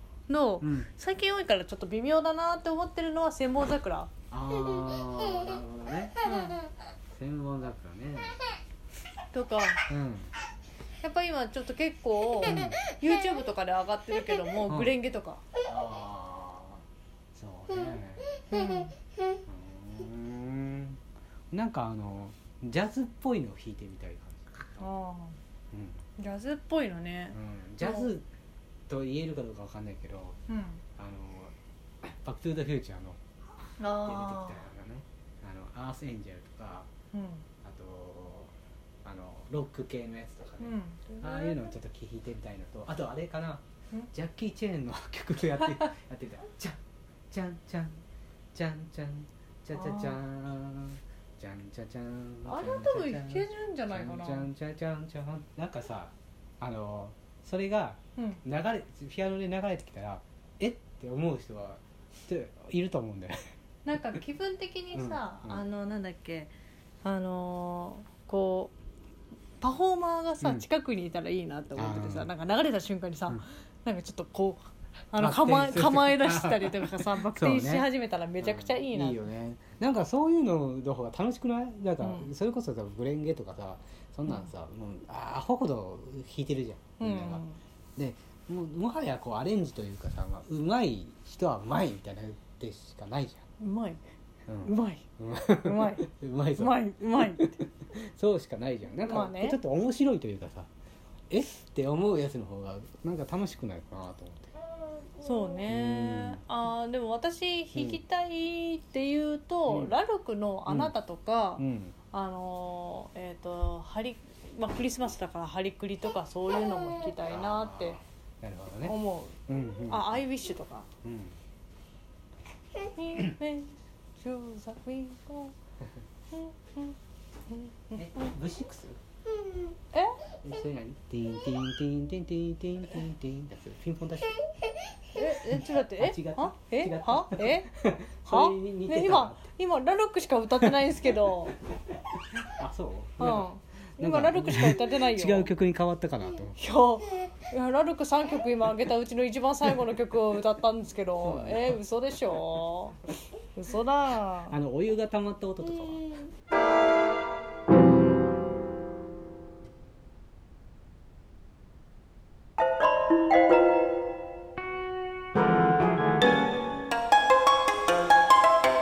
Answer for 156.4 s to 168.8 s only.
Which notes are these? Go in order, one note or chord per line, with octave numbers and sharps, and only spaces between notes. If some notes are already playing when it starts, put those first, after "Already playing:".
G3 A3 A#3 E4 G4 B4 F5
F2 B2 E3 G3 B3 C4
C5 E5 A5
D5 D#5 B5 C6
E4
C5 D#5 F5 G5
F4 B4 D#5 A#5
F#4
D3 E3 F3 G#3 C4 A#4 B4
F3 F#3 E4 G#4
D3 D#3 A3 G#5
G3 A#3 C#4 B4 F#5 G#5 A5
A#3
G#5
C5
C#6
G#4
F3
G#5
C6
E5
C3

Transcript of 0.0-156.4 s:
の、うん。最近多いからちょっと微妙だなって思ってるのは千本桜、ああなるほどね。千本桜ね。とか。うん。やっぱ今ちょっと結構、YouTube とかで上がってるけども、うん。グレンゲとか、ああそうね。うん。なんかあのジャズっぽいのを弾いてみたい感じあうん。ージャズっぽいのね。うん。ジャズと言えるかどうかわかんないけどうん。あの「バック・トゥ・ザ・フュー。チャー」ので出てきたようなあね。あのアース・エンジェルとかあうん。あとあのロック系のやつとかね、うん。ああいうのをちょっと聴いてみたいのとあとあれかな。うんジャッキー・チェーンの曲をやって やってた「チャンチャンチャンチャンチャンチャチャチャンチャンチャチャンあれは多分いけるんじゃないかなチャンチャンチャンチャンなんかさあのそれがうん流れピアノで流れてきたらえって思う人はっていると思うんだよねなんか気分的にさ、うんうんあのなんだっけあのーこうパフォーマーがさ、うん近くにいたらいいなって思っててさなんか流れた瞬間にさ、うんなんかちょっとこうあの構え構え出したりとかさバク転し始めたらめちゃくちゃいいな、 いいよね。なんかそういうのの方が楽しくない？なんか、うん。それこそさグレンゲとかさそんなんさ、もうあアホほど弾いてるじゃんうみんなが、んでもうもはやこうアレンジというかさ、まあ、うまい人はうまいみたいなでしかないじうまい。ゃん、うまい。うん、うまい。うまいうぞまい。うまいそうしかないじゃん。なんか、まあね。ちょっと面白いというかさえ？って思うやつの方がなんか楽しくないかなと思って。そうね。あーでも私弾きたいっていうと、うん。ラルクの「あなた」とか、うん。あのーえっ、とハリ、まあ、クリスマスだからハリクリとかそういうのも弾きたいなってあーなるほどね。思う、うんうん。あアイウィッシュとか。うん「Even through the window. え？V6? ええそれ何？ティンティンティンティンティンティンティンティンピンポンダッシュ。ええちょっと待ってえはえはえそはね今今ラルクしか歌ってないんですけど。あそう？うん。今ラルクしか歌ってないよ。違う曲に変わったかなと。いやラルク3曲今上げたうちの一番最後の曲を歌ったんですけど。えー、嘘でしょ？嘘だ。あのお湯が溜まった音とかは？